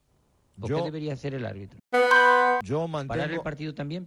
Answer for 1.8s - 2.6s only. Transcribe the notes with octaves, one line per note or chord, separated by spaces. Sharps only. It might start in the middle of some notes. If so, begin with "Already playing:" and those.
B3
B5 C6 G6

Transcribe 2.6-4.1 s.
yo mantengo- ¿Parar el partido también?